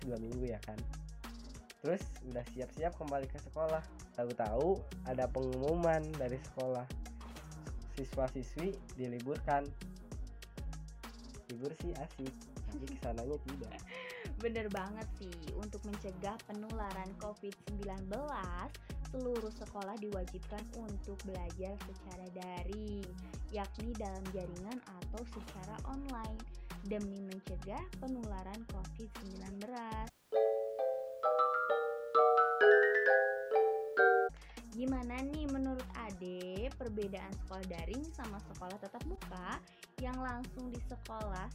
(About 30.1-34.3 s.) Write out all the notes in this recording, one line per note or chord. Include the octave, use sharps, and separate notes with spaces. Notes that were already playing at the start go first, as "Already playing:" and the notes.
A4 C#5 E5 G5
C5 E5 G5
B4 D#5 G5 D6 E6
D6 E6
D#6 F6
A#4 D5 G5
A#4 D#5 F#5 D6 E6
E6 F#6
G#4 B4 E5 G5 F#6 G#6
G6 A6
G#6 A#6
A6 B6
C5 E5 G5 F#6 G#6
A4 D5 G5
G4 A#4 D5 F#5 F6 G6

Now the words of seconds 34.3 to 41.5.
Gimana nih menurut Ade perbedaan sekolah daring sama sekolah tatap muka? Yang langsung di sekolah